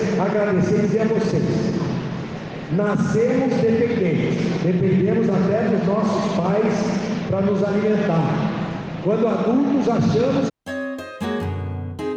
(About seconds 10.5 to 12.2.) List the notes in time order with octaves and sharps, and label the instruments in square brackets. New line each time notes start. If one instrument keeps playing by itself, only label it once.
[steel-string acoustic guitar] C4 C#5 D#5
C5 D#5
G#3 A#3 F#4 C#5
F#2 B2 D3
C4 D#4 G#4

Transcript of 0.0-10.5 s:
agradecer e dizer a vocês. Nascemos dependentes, dependemos até dos nossos pais para nos alimentar. Quando adultos achamos